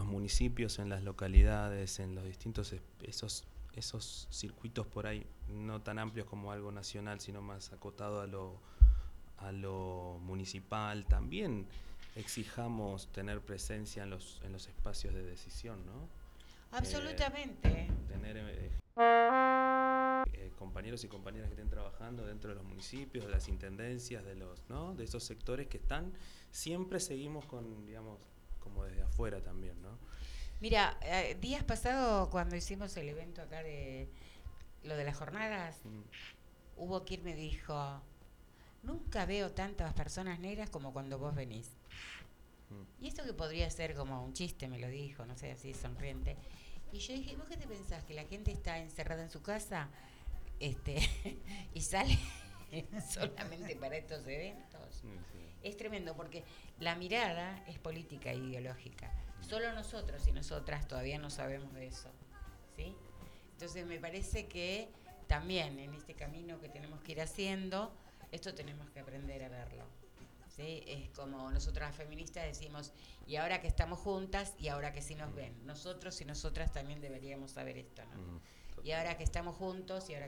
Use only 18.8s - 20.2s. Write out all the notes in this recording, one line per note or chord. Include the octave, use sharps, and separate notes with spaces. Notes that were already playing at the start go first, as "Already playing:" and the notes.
A#3
C4